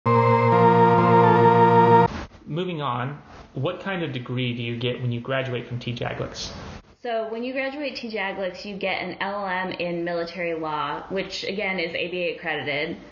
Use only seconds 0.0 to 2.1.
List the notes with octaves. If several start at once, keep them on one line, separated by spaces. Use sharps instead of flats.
A#2 C5
F3 A#4
A#2 C5
A#4
A4
A#4
F3
F3